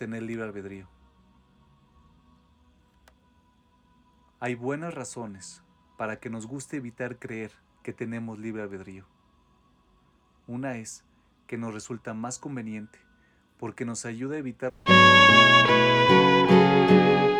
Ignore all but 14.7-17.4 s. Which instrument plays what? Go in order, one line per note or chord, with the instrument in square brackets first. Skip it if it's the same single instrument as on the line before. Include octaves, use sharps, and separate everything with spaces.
[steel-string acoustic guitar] G#2 F#3 B3 D4 A4 [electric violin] C#5
[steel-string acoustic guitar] B2 A3 E4 G#4
[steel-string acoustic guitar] B2 A3 E4 G#4 [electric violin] B4
[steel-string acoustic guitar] C#3 F#3 C#4 F#4 A4
[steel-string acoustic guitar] C#3 F#3 C#4 F#4 A4 [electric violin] G#4
[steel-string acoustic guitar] C#3 F#3 B3 D4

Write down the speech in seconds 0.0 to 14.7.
tener libre albedrío. Hay buenas razones para que nos guste evitar creer que tenemos libre albedrío. Una es que nos resulta más conveniente porque nos ayuda a evitar